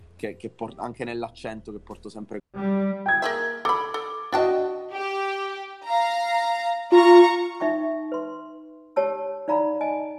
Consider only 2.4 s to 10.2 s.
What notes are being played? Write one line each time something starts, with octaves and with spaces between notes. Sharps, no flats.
G3
G5 G#6
A#3 G#4 E5
A4 B5 D6
A4
D4 F#4 D#5 G5 A5
G4
F5 A#5
F4 A#5 C#6
D#4 E5 G5 C#6
B4 C6
G4 C#5 A5 E6
D#4 D5 F5 A#5 B5
D#5 G#5 A5